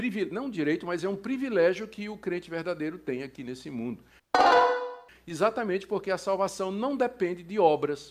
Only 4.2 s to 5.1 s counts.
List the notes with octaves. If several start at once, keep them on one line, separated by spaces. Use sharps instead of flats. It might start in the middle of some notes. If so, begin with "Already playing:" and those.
F#4
G4
F4
B4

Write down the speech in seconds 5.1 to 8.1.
Exatamente porque a salvação não depende de obras.